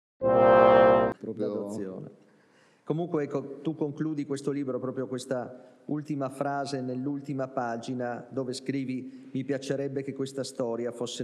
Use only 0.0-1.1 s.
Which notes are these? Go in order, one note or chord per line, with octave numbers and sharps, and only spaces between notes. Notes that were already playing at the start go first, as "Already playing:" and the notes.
C2 A#2 C4 C5